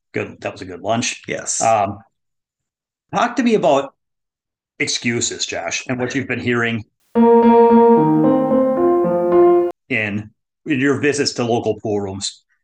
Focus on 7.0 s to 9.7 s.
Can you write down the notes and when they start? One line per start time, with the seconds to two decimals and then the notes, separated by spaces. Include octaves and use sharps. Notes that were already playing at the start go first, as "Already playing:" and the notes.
7.15 A#3
7.42 A#3
7.70 A#3
7.97 D#3
8.24 C4
8.51 C4
8.77 F4
9.04 F3
9.32 F4